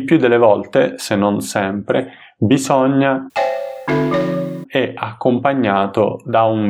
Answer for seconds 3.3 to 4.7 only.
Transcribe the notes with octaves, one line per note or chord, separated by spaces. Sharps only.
C5 C#5 E5 G5 G#5
D3 C4 D#4 F4 A4 E5
F3 D#4 C#5